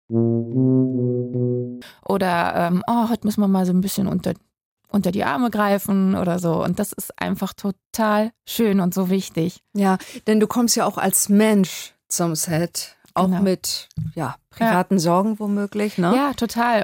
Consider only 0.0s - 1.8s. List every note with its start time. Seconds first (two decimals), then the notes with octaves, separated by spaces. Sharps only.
0.12 A#2
0.53 C3
0.93 B2
1.33 B2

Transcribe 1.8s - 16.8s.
Oder ähm, oh, heute müssen wir mal so ein bisschen unter, unter die Arme greifen oder so. Und das ist einfach total schön und so wichtig. Ja, denn du kommst ja auch als Mensch zum Set. Auch Genau. mit ja, privaten Sorgen womöglich, ne? Ja, total.